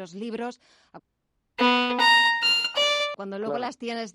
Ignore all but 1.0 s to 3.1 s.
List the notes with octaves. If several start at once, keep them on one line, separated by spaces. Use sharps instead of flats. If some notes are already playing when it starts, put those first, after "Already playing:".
B3
A#5
F6
D5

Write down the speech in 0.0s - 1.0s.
los libros, a